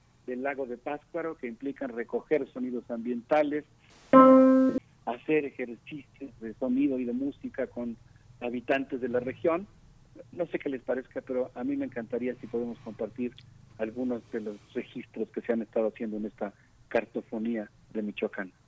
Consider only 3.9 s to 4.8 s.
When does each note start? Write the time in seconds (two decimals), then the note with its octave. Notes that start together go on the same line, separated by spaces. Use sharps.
4.13 C4